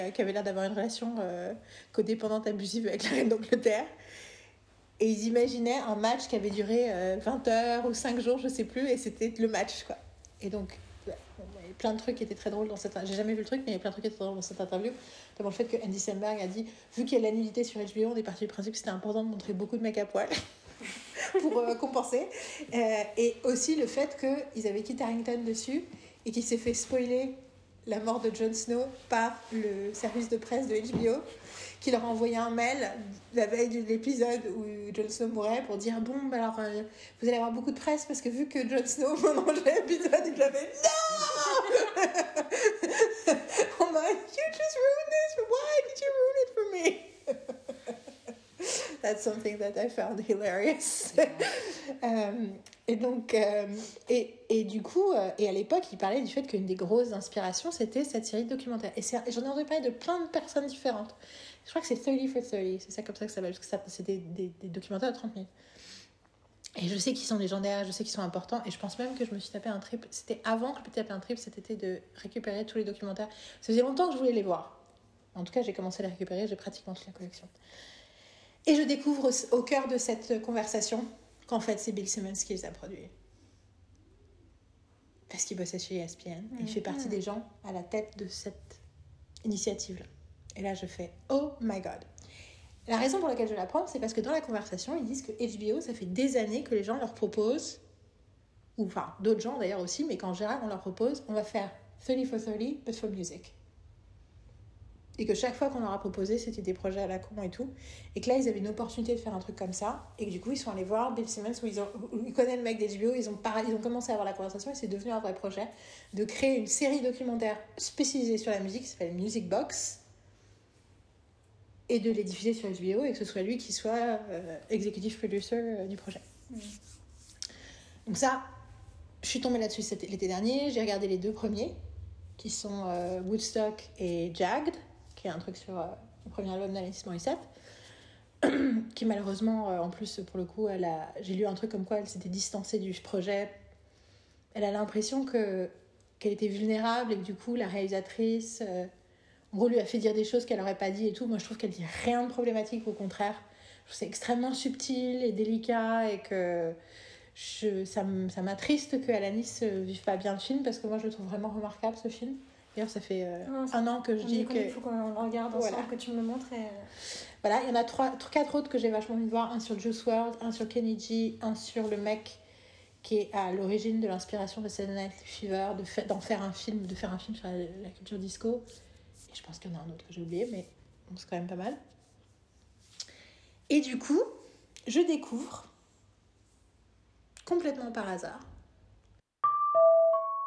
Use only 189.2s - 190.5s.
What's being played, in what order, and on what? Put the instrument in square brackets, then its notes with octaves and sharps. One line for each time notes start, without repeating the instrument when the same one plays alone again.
[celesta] D6
E5
C#6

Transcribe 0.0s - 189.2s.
euh, qui avait l'air d'avoir une relation euh, codépendante abusive avec la reine d'Angleterre. Et ils imaginaient un match qui avait duré euh, 20 heures ou 5 jours, je sais plus, et c'était le match, quoi. Et donc, il y avait plein de trucs qui étaient très drôles dans cette... J'ai jamais vu le truc, mais il y a plein de trucs qui étaient drôles dans cette interview. Notamment le fait que Andy Samberg a dit, vu qu'il y a la nudité sur HBO, on est parti du principe que c'était important de montrer beaucoup de mecs à poil pour euh, compenser. Euh, et aussi le fait qu'ils avaient Kit Harington dessus et qu'il s'est fait spoiler la mort de Jon Snow par le service de presse de HBO qui leur a envoyé un mail la veille de l'épisode où Jon Snow mourait pour dire bon bah alors euh, vous allez avoir beaucoup de presse parce que vu que Jon Snow pendant l'épisode il avait non on m'a you just ruined this why did you ruin it for me? That's something that I found hilarious. Euh, et donc, euh, et, et du coup, euh, et à l'époque, il parlait du fait qu'une des grosses inspirations, c'était cette série de documentaires. Et j'en ai entendu parler de plein de personnes différentes. Je crois que c'est 30 for 30, c'est ça comme ça que ça s'appelle, parce que c'est des, des, des documentaires de 30 minutes. Et je sais qu'ils sont légendaires, je sais qu'ils sont importants, et je pense même que je me suis tapé un trip. C'était avant que je me tapé un trip cet été de récupérer tous les documentaires. Ça faisait longtemps que je voulais les voir. En tout cas, j'ai commencé à les récupérer, j'ai pratiquement toute la collection. Et je découvre au- cœur de cette conversation qu'en fait, c'est Bill Simmons qui les a produits. Parce qu'il bossait chez ESPN. Il fait partie des gens à la tête de cette initiative-là. Et là, je fais Oh my God. La raison pour laquelle je la prends, c'est parce que dans la conversation, ils disent que HBO, ça fait des années que les gens leur proposent, ou enfin d'autres gens d'ailleurs aussi, mais qu'en général, on leur propose on va faire 30 for 30, but for music. et que chaque fois qu'on leur a proposé, c'était des projets à la con et tout. Et que là, ils avaient une opportunité de faire un truc comme ça. Et que du coup, ils sont allés voir Bill Simmons, où ils, connaissent le mec d'HBO, ils ont, ils ont commencé à avoir la conversation et c'est devenu un vrai projet de créer une série documentaire spécialisée sur la musique qui s'appelle Music Box et de les diffuser sur HBO et que ce soit lui qui soit euh, executive producer euh, du projet. Mhm. Donc ça, je suis tombée là-dessus l'été dernier. J'ai regardé les deux premiers, qui sont euh, Woodstock et Jagged, qui est un truc sur euh, le premier album d'Alice Morissette. qui malheureusement, euh, en plus, pour le coup, elle a... j'ai lu un truc comme quoi elle s'était distancée du projet. Elle a l'impression que qu'elle était vulnérable et que du coup, la réalisatrice, en gros, lui a fait dire des choses qu'elle n'aurait pas dit et tout. Moi, je trouve qu'elle dit rien de problématique, au contraire. Je trouve que c'est extrêmement subtil et délicat et que je, ça m'attriste que Alanis ne vive pas bien le film parce que moi je le trouve vraiment remarquable ce film. D'ailleurs, ça fait euh, un an que je dis que. qu'il faut qu'on le regarde ensemble, Voilà. que tu me le montres. Et... Voilà, il y en a trois, quatre autres que j'ai vachement envie de voir un sur Juice WRLD, un sur Kenny G, un sur le mec qui est à l'origine de l'inspiration de Saturday Night Fever, de fa- d'en faire un film, de faire un film sur la, la culture disco. Je pense qu'il y en a un autre que j'ai oublié, mais c'est quand même pas mal. Et du coup, je découvre complètement par hasard